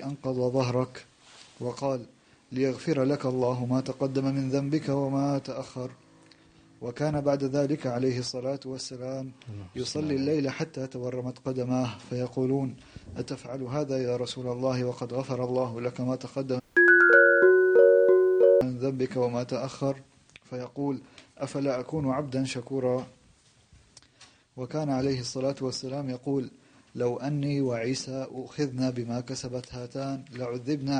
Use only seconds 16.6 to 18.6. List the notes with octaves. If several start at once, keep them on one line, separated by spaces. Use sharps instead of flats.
F4 G#6
F#6
F6
A#4 C#5 F#6
F#4
A#4 C#5
F#4
A#4 C#5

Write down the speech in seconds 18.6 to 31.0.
من ذنبك وما تأخر فيقول أفلا أكون عبدا شكورا؟ وكان عليه الصلاة والسلام يقول لو أني وعيسى أخذنا بما كسبت هاتان لعذبنا